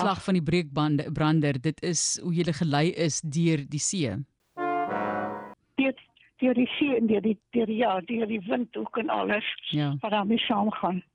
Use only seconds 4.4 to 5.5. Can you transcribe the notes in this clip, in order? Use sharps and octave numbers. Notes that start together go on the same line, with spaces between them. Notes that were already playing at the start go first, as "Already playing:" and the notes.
D3 F4
A#1 G#2 C#3 F#3 B4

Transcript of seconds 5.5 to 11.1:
Dit deur die see en deur die deur ja, deur die wind ook en alles. Ja. Wat daarmee saamgaan.